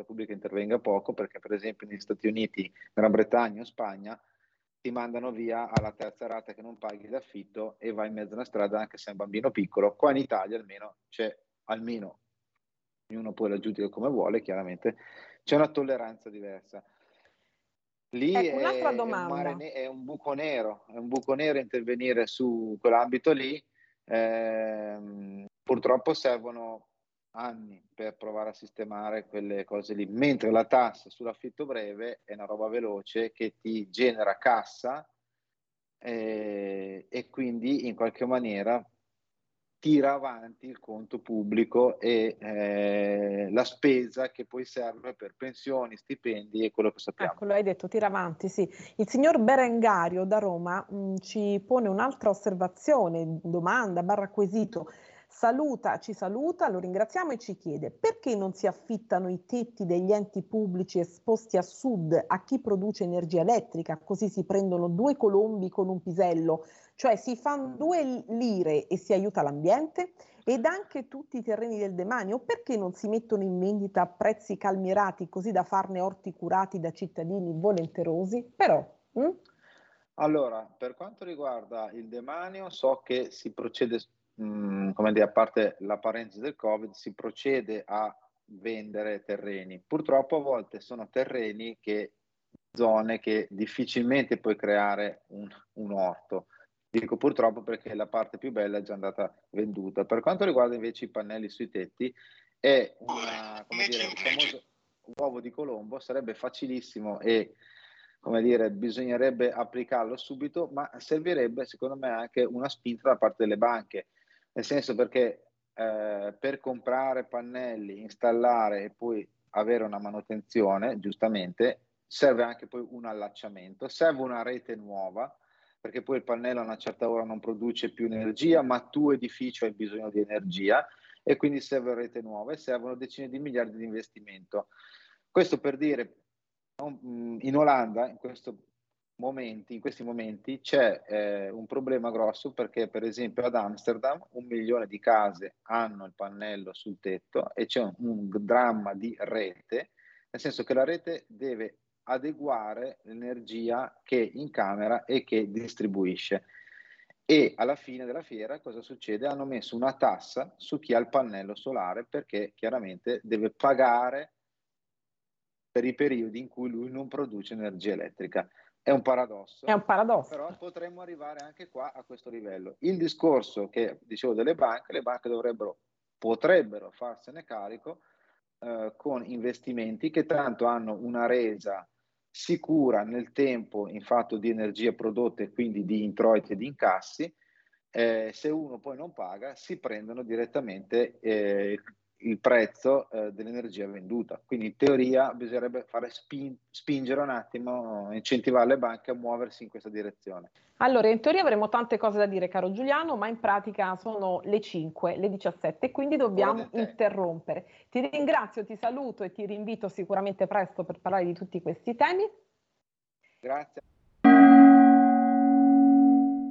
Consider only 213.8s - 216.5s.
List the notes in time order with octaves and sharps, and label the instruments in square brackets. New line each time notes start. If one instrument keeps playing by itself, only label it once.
[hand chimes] A#3 C#4 F#5